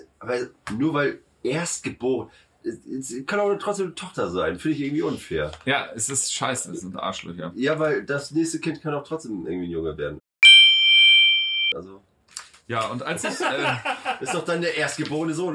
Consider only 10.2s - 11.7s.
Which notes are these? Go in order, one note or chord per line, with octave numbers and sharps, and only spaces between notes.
D7 G7